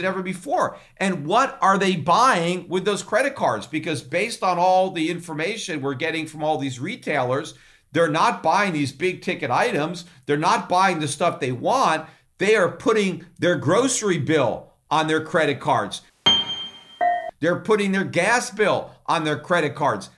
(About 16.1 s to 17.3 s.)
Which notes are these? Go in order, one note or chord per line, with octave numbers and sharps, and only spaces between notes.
G7
E5 F5